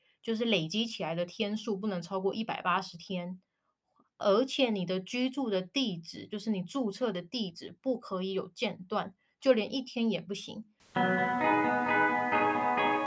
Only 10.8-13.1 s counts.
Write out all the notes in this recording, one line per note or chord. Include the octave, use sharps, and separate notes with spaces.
F#3 B3
B3
D#4 G#4 B4
B3
D#4 G#4 B4
B3
D#4 G#4 C#5
B3
D#4 G#4 C#5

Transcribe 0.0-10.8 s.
就是累积起来的天数不能超过一百八十天，而且你的居住的地址，就是你注册的地址，不可以有间断，就连一天也不行。